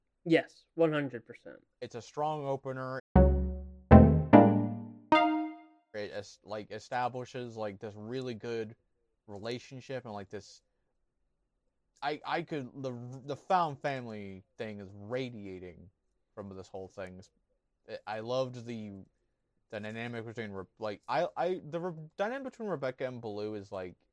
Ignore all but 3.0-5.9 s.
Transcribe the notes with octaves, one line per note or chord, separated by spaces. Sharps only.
C#2 F#3
E2 B2 D#3 G#3 A3 C4
A2 G3 G#3 A#3 D4
D#4 F5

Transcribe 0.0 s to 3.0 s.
Yes, one hundred percent. it's a strong opener.